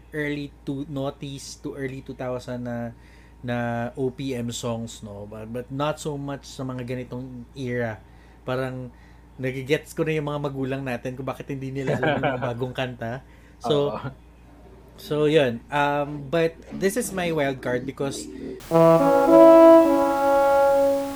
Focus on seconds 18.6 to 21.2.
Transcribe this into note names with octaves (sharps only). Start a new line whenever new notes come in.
E3
C#4
E4
C#4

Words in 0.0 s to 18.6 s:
early to noughties to early 2000 na na OPM songs no but, but not so much sa mga ganitong era parang nagigets ko na yung mga magulang natin kung bakit hindi nila alam yung mga bagong kanta so Oo. So yun. Um but this is my wild card because